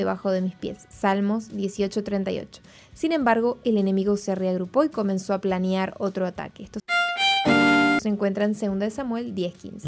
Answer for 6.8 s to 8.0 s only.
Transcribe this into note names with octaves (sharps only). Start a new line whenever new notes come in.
F5
G5
D3 G3 A#3 D4 F5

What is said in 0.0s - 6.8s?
debajo de mis pies. Salmos 18:38. Sin embargo, el enemigo se reagrupó y comenzó a planear otro ataque. Esto